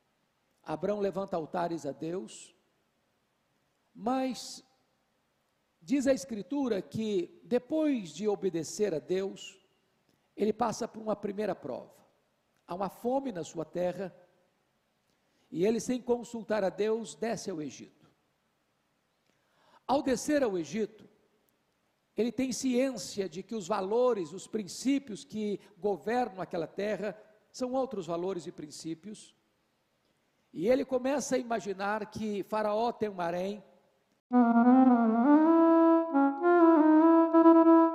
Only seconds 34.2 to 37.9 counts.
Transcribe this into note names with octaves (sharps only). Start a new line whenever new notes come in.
B3
A#3
A#3
B3
C4
C4
B3
A#3
A3
A#3
D4
D#4
E4
C#4
F4
E4
D4
D#4
E4
E4
E4
E4
E4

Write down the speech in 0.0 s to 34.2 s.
Abraão levanta altares a Deus, mas diz a Escritura que depois de obedecer a Deus, ele passa por uma primeira prova. Há uma fome na sua terra, e ele, sem consultar a Deus, desce ao Egito. Ao descer ao Egito, ele tem ciência de que os valores, os princípios que governam aquela terra são outros valores e princípios. E ele começa a imaginar que Faraó tem um harém